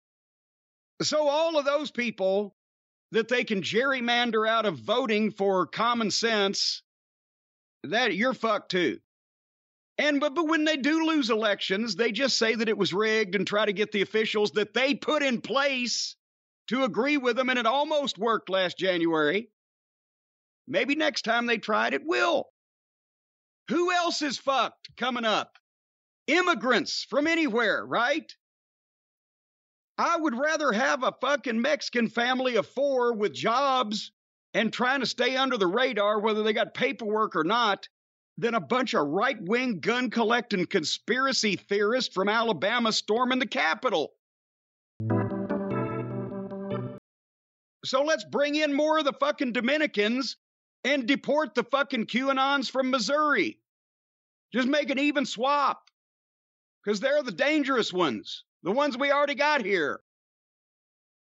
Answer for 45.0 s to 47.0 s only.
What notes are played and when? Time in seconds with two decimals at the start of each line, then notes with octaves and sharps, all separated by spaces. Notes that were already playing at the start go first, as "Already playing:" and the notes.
Already playing: A2
45.10 G3 B3 E4
45.31 G3
45.50 G3 A3 D4
45.71 B2 E4 A4
45.91 B2
46.11 G3
46.31 G3
46.51 G3
46.71 B2 A4 D5